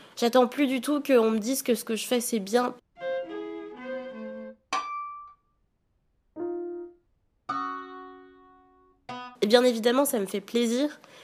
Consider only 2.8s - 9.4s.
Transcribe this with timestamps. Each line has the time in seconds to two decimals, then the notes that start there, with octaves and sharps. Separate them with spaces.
2.97 C5 F5
3.26 E4 G#4
3.75 B3 C5
4.14 A3 C5
4.73 D6
6.36 D#4 F4
7.49 C#4 F#4 D#6 E6
9.09 B3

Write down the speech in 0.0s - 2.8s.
J'attends plus du tout qu'on me dise que ce que je fais c'est bien.